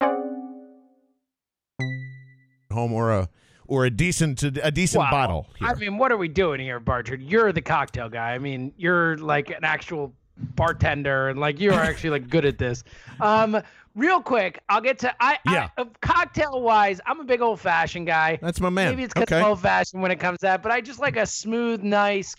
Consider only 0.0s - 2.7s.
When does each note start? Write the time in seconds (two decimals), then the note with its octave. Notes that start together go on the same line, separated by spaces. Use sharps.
0.01 C4 C#4 G#4 D5 F#5
1.79 C3 B6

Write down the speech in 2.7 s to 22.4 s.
home or a or a decent a decent Wow. bottle. Here. I mean, what are we doing here, Barchard? You're the cocktail guy. I mean, you're like an actual bartender, and like you are actually like good at this. Um, real quick, I'll get to I. Yeah. I, cocktail wise, I'm a big old fashioned guy. That's my man. Maybe it's because Okay. I'm old fashioned when it comes to that, but I just like a smooth, nice,